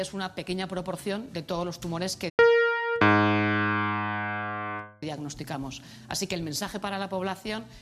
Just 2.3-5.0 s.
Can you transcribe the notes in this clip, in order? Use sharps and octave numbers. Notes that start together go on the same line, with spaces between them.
A#4
G#2